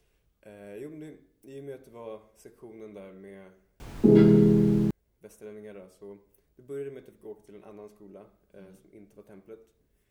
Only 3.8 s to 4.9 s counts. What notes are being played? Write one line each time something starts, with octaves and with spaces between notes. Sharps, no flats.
C3 E3 G#3